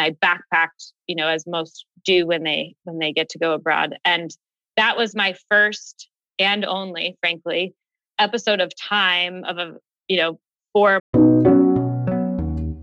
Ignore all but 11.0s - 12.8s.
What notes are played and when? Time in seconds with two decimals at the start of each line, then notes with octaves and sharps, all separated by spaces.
11.14 B2 B3 D#4
11.45 F#3 B3 C#4 F#4
11.76 B2
12.07 F#3 B3
12.38 D#2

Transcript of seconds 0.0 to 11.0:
I backpacked, you know, as most do when they when they get to go abroad. And that was my first and only, frankly, episode of time of a you know four